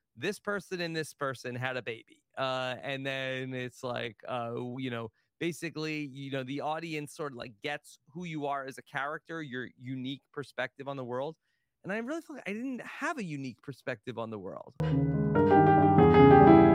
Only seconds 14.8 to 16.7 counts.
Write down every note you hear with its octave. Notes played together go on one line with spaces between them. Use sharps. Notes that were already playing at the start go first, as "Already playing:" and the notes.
Already playing: D#2 A#3 B4
C#3
G#3
G2 A#4
D#3 G4
G4
G2 G4
E2 G#4
G#4
C#3
G4
G3
E4